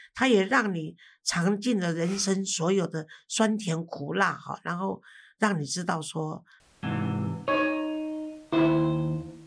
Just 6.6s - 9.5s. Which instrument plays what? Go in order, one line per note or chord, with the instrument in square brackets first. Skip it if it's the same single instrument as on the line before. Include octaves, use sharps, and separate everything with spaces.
[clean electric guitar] G#2 C3 E3
[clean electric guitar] D#4 [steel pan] C#5
[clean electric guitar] D#2 C5 [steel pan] E4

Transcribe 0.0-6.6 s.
他也让你尝尽了人生所有的酸甜苦辣哈，然后让你知道说